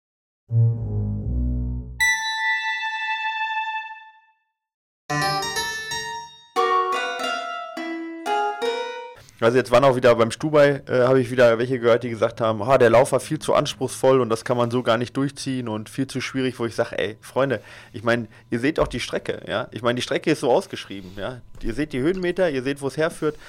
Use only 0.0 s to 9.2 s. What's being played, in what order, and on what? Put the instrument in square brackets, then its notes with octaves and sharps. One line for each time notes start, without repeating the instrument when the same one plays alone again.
[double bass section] A#2
G#1
B1
[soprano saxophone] A5 [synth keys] B6
[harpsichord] D3
G4
A#5
A4
A#5
[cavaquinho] F#4 A#4 C#6 D6
B4 F5 F#5
E5 F5
E4
G#4 F5
A#4 B4